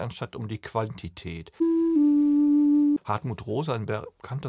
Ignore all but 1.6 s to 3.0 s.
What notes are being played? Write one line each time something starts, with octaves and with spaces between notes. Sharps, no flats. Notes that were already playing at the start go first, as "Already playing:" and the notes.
Already playing: E4
D4